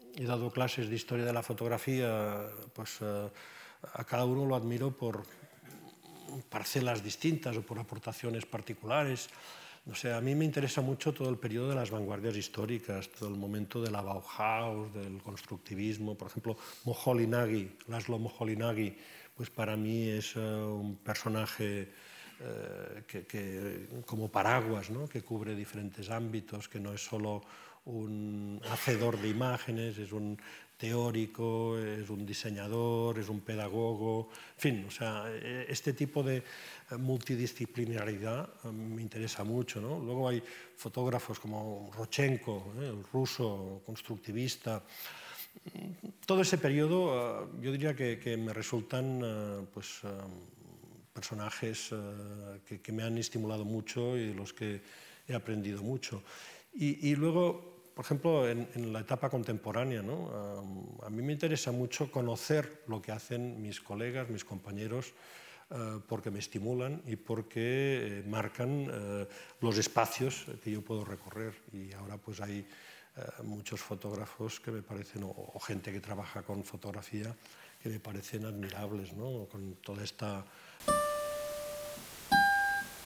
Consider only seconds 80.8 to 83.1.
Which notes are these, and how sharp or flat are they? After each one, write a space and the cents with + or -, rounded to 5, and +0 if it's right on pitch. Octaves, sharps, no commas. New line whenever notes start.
D5 +10
G5 +35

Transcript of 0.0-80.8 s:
he dado clases de historia de la fotografía, pues... Uh, a cada uno lo admiro por parcelas distintas o por aportaciones particulares. No sé, a mí me interesa mucho todo el periodo de las vanguardias históricas, todo el momento de la Bauhaus, del constructivismo. Por ejemplo, Moholy-Nagy, Laszlo Moholy-Nagy, pues para mí es uh, un personaje uh, que, que, como paraguas, ¿no? que cubre diferentes ámbitos, que no es solo un hacedor de imágenes, es un teórico, es un diseñador, es un pedagogo, en fin, o sea, este tipo de multidisciplinaridad eh, me interesa mucho. ¿no? Luego hay fotógrafos como Rochenko, ¿eh? el ruso constructivista. Todo ese periodo eh, yo diría que, que me resultan pues, personajes que, que, me han estimulado mucho y de los que he aprendido mucho. Y, y luego por ejemplo, en, la etapa contemporánea, ¿no? A mí me interesa mucho conocer lo que hacen mis colegas, mis compañeros, uh, porque me estimulan y porque eh, marcan uh, los espacios que yo puedo recorrer. Y ahora pues hay muchos fotógrafos que me parecen, o, gente que trabaja con fotografía, que me parecen admirables, ¿no? con toda esta